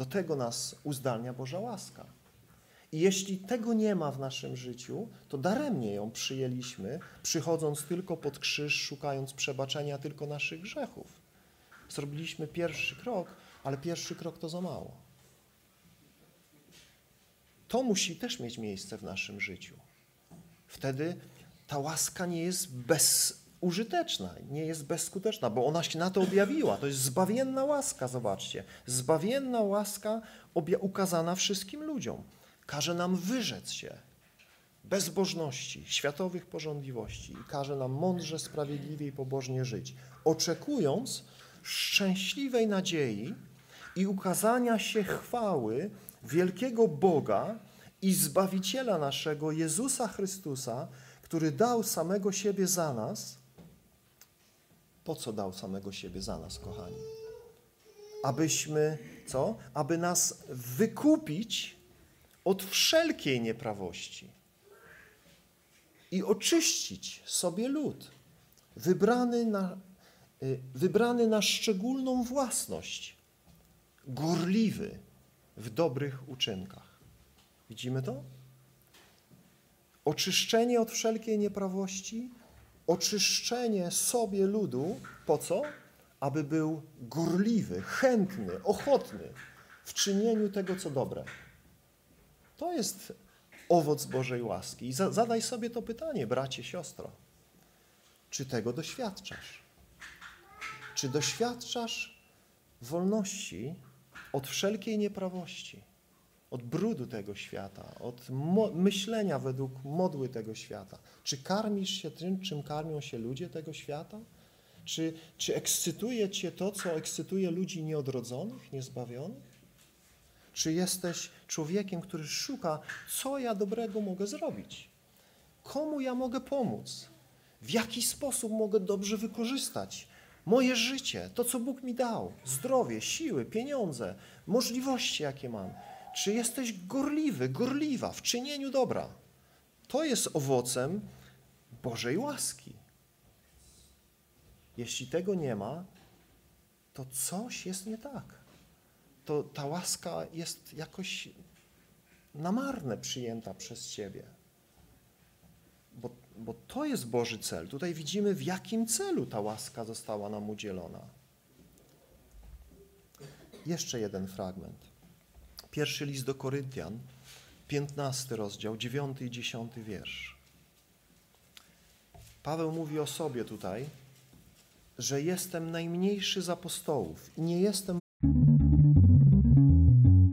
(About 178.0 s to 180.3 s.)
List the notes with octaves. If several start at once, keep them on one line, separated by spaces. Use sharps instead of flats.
D2 C#4
B3
D3
A#3
D2 C#4
D4
D3 C#4
D4
F#2 C#4
A#3
B3
C#3
A#3
F#3
C#2 G3
A#3
C#3
C#4
E2
B2
F#2 C#4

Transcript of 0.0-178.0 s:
tego nas uzdalnia Boża łaska. I jeśli tego nie ma w naszym życiu, to daremnie ją przyjęliśmy, przychodząc tylko pod krzyż, szukając przebaczenia tylko naszych grzechów. Zrobiliśmy pierwszy krok, ale pierwszy krok to za mało. To musi też mieć miejsce w naszym życiu. Wtedy ta łaska nie jest bezużyteczna, nie jest bezskuteczna, bo ona się na to objawiła. To jest zbawienna łaska, zobaczcie. Zbawienna łaska ukazana wszystkim ludziom. Każe nam wyrzec się bezbożności, światowych porządliwości i każe nam mądrze, sprawiedliwie i pobożnie żyć, oczekując szczęśliwej nadziei i ukazania się chwały wielkiego Boga i Zbawiciela naszego, Jezusa Chrystusa, który dał samego siebie za nas. Po co dał samego siebie za nas, kochani? Abyśmy, co? Aby nas wykupić od wszelkiej nieprawości i oczyścić sobie lud, wybrany na, y, wybrany na szczególną własność, gorliwy w dobrych uczynkach. Widzimy to? Oczyszczenie od wszelkiej nieprawości, oczyszczenie sobie ludu, po co? Aby był gorliwy, chętny, ochotny w czynieniu tego, co dobre. To jest owoc Bożej łaski. I zadaj sobie to pytanie, bracie, siostro. Czy tego doświadczasz? Czy doświadczasz wolności od wszelkiej nieprawości, od brudu tego świata, od myślenia według modły tego świata? Czy karmisz się tym, czym karmią się ludzie tego świata? Czy, czy ekscytuje Cię to, co ekscytuje ludzi nieodrodzonych, niezbawionych? Czy jesteś człowiekiem, który szuka, co ja dobrego mogę zrobić? Komu ja mogę pomóc? W jaki sposób mogę dobrze wykorzystać moje życie, to co Bóg mi dał, zdrowie, siły, pieniądze, możliwości, jakie mam? Czy jesteś gorliwy, gorliwa w czynieniu dobra? To jest owocem Bożej łaski. Jeśli tego nie ma, to coś jest nie tak to ta łaska jest jakoś na marne przyjęta przez Ciebie. Bo, bo to jest Boży cel. Tutaj widzimy, w jakim celu ta łaska została nam udzielona. Jeszcze jeden fragment. Pierwszy list do Koryntian, 15 rozdział, 9 i 10 wiersz. Paweł mówi o sobie tutaj, że jestem najmniejszy z apostołów i nie jestem